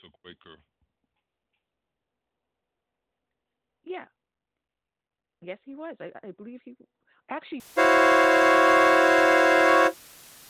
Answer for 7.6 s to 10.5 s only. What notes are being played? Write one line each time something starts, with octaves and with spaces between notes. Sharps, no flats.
E4 F#4 C5 C#5 F5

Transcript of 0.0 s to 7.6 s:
a Quaker. Yeah. Yes, he was. I, I believe he. Actually,